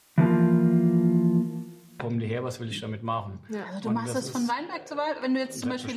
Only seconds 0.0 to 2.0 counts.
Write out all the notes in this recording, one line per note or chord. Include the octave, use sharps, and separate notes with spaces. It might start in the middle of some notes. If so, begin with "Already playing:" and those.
E3 F3 A#3 F4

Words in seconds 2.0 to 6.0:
kommen die her, was will ich damit machen. Ja. Also du Und machst das, von ist- Weinberg zu Weinberg. Wenn du jetzt zum Beispiel.